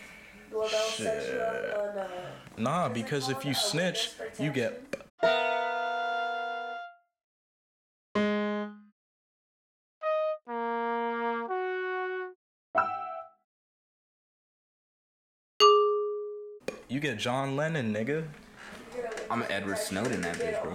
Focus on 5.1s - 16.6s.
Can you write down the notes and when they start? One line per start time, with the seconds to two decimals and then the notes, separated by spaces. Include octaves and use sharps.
5.23 B3 A#4 E5 F5
8.15 G#3
10.03 D#5
10.50 A#3
11.49 F#4
12.75 E5 F#5 G5 E6
15.60 G#4 D6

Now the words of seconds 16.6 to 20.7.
You get John Lennon, nigga. you get a I'm witness Edward Snowden, that bitch, bro.